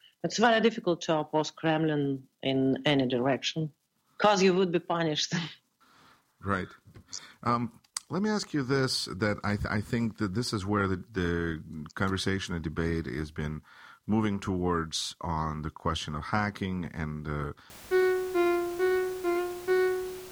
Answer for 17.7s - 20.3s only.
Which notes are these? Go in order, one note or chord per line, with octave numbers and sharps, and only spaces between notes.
F#4
F4
F#4
F4
F#4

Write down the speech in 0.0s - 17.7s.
It's very difficult to oppose Kremlin in any direction because you would be punished. right. Um, let me ask you this: that I, th- I think that this is where the, the conversation and debate has been moving towards on the question of hacking and uh,